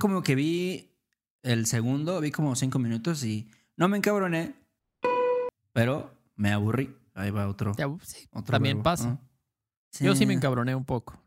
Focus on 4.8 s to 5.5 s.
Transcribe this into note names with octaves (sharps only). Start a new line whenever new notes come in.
B4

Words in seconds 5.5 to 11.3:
pero me aburrí. Ahí va otro. ya, sí, otro también verbo. pasa. Yo sí me encabroné un poco.